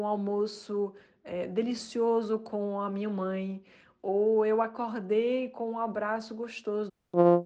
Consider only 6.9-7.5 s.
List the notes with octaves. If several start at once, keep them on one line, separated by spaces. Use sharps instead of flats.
F3